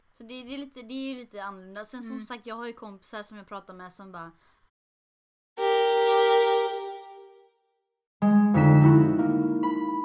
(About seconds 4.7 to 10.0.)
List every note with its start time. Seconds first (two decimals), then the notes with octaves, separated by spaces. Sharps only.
5.58 G4 A#4
8.22 G#3
8.54 F2 D3 D#4 B6 E7
8.82 D#4 E4 F#4
9.19 A#3
9.63 B5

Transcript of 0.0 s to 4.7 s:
Så det, det, är lite, det är ju lite annorlunda. Sen som Mm. sagt jag har ju kompisar som jag pratar med som bara